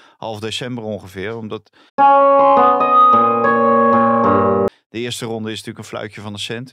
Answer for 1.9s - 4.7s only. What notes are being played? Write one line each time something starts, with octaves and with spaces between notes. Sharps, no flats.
C#4
C6
B3
D#5
A#2
C#5
A#2
G2